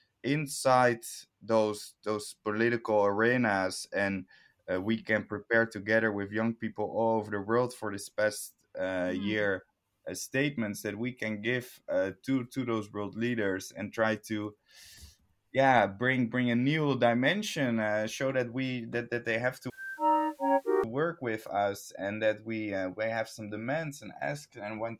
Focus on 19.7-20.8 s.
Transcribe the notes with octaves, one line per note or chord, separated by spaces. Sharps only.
G6
D#4 D5 A#5 E6
C#4 C#5 G5 A#5
D#4 F#4 G4 A#4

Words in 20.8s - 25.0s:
work with us and that we uh, we have some demands and ask and want